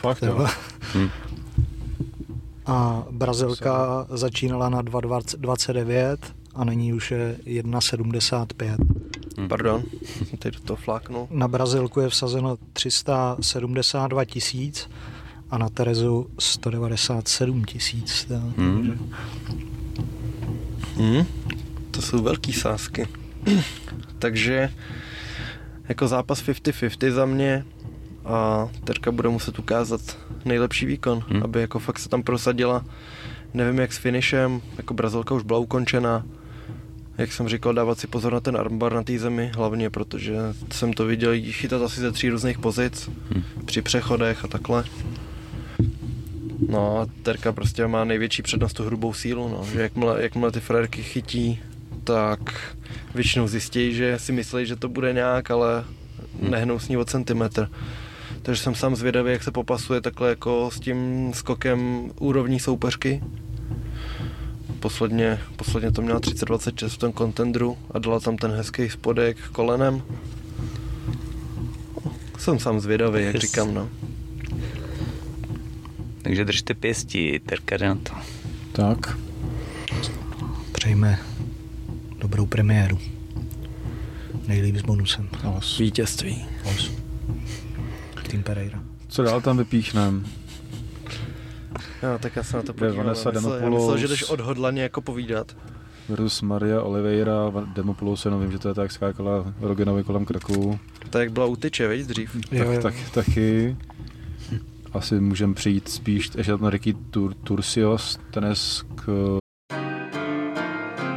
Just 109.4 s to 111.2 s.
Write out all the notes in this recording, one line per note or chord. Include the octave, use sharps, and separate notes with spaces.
C#3 F#3 B3 D#4 G4
G2 D3 F3 A3
A2 F3 A#3 D#4
C#3 F3 G#3 C4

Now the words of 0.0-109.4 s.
Fakt, jo. jo. Hm. A Brazilka začínala na 2,29 a nyní už je 1,75. Hm. Pardon, teď do toho fláknul. Na Brazilku je vsazeno 372 tisíc a na Terezu 197 tisíc. Hmm. Hmm, to jsou velký sázky. Takže jako zápas 50-50 za mě a Terka bude muset ukázat nejlepší výkon, Hmm. aby jako fakt se tam prosadila. Nevím jak s finishem, jako Brazilka už byla ukončena. Jak jsem říkal, dávat si pozor na ten armbar na té zemi, hlavně protože jsem to viděl chytat asi ze tří různých pozic, Hm. při přechodech a takhle. No a Terka prostě má největší přednost tu hrubou sílu, no. že jakmile, jakmile ty frajerky chytí, tak většinou zjistí, že si myslí, že to bude nějak, ale nehnou s ní o centimetr. Takže jsem sám zvědavý, jak se popasuje takhle jako s tím skokem úrovní soupeřky. Posledně, posledně to měla 3026 v tom kontendru a dala tam ten hezký spodek kolenem. Jsem sám zvědavý, jak Yes. říkám, no. Takže držte pěsti, terka na to. Tak, Přejme dobrou premiéru. Nejlíp s bonusem. Os. Vítězství. Os. Team Pereira. Co dál tam vypíchnem? Jo, tak já se na to podívám. Vanessa Já myslel, já Demopoulos. myslel, že jdeš odhodlaně jako povídat. Versus Maria Oliveira, Demopoulos, no vím, že to je tak skákala Rogenovi kolem krku. Tak jak byla u tyče, veď dřív. Jo, tak, jo. tak, taky. Asi můžeme přijít spíš, ještě tam Ricky Tur, Turcios, ten je z, k,